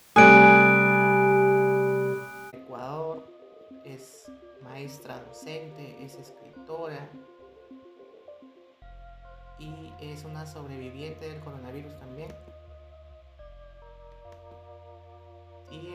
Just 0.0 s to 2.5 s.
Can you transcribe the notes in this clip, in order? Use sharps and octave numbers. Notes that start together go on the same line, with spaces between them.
C3 G3 A3 G#5 D#6 F#6 D7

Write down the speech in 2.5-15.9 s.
Ecuador, es maestra docente, es escritora y es una sobreviviente del coronavirus también. Y